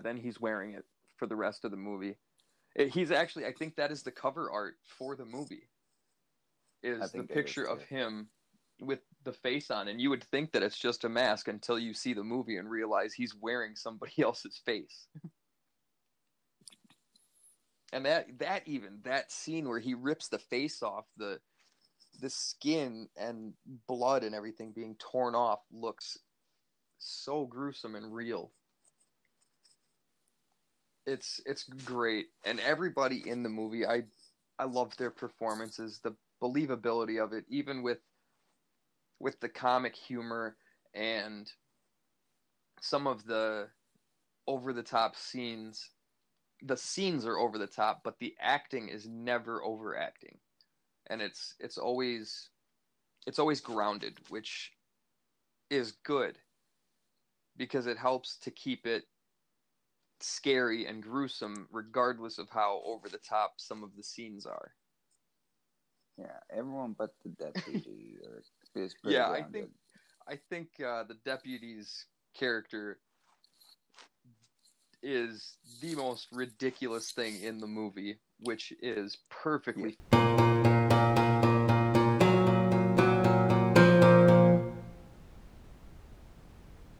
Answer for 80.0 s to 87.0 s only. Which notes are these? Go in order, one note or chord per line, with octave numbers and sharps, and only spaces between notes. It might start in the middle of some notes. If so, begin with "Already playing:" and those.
A#2
A#2
A#2
A#2
A#2
A#2
A#2
A#2
A#2 F#3
A#2
A#2
A#2 F#3
A#2
A#2
A#2 F3
A#2
A#2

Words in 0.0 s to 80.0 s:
then he's wearing it for the rest of the movie He's actually, I think that is the cover art for the movie. Is the picture is, of him with the face on, and you would think that it's just a mask until you see the movie and realize he's wearing somebody else's face. and that that even that scene where he rips the face off the the skin and blood and everything being torn off looks so gruesome and real. It's it's great, and everybody in the movie, I I love their performances, the believability of it, even with with the comic humor and some of the over the top scenes. The scenes are over the top, but the acting is never overacting, and it's it's always it's always grounded, which is good because it helps to keep it scary and gruesome regardless of how over the top some of the scenes are. Yeah, everyone but the deputy or Yeah, I think I think uh, the deputy's character is the most ridiculous thing in the movie, which is perfectly Yeah.